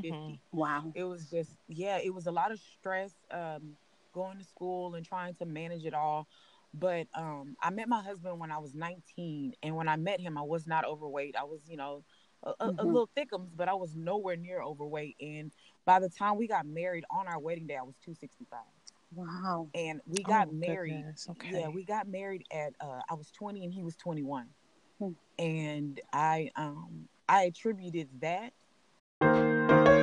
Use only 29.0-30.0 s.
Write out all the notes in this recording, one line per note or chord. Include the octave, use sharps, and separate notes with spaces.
D#3 A#3 C5
D#3 A#3 C5
C#5